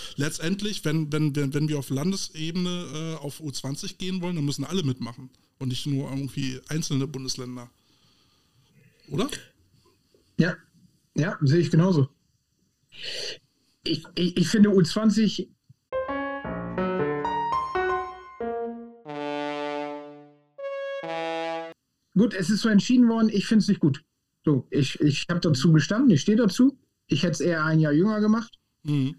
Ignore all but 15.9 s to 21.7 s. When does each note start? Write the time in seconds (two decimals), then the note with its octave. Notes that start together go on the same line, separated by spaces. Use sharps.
15.92 C5
16.08 C#4
16.44 A#1
16.78 F#3
16.99 D3
17.25 A#5
17.52 C6
17.75 F#4
17.89 C6
18.40 A#3
19.07 D3
20.59 C#5
21.03 E3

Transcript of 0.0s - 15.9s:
letztendlich, wenn, wenn, wenn, wenn wir auf Landesebene äh, auf U20 gehen wollen, dann müssen alle mitmachen und nicht nur irgendwie einzelne Bundesländer. Oder? Ja, ja, sehe ich genauso. Ich, ich, ich finde U20,